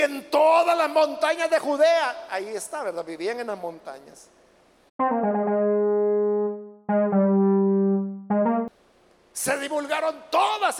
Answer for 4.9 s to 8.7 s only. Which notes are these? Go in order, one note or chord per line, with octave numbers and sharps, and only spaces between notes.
C4
A#3
G#3
G#3
G#3
G#3
G3
G#3
A#3